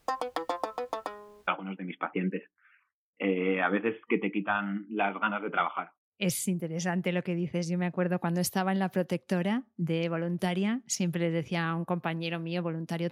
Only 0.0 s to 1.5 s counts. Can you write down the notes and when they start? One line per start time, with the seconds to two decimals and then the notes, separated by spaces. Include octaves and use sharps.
0.08 C4
0.21 B3
0.36 E3
0.49 F3
0.63 A3
0.78 B3
0.93 A3
1.06 G#3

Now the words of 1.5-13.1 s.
algunos de mis pacientes. A veces que te quitan las ganas de trabajar. Es interesante lo que dices. Yo me acuerdo cuando estaba en la protectora de voluntaria, siempre le decía a un compañero mío, voluntario